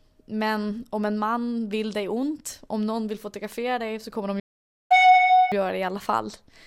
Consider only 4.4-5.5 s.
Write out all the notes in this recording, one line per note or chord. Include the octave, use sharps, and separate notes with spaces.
F#5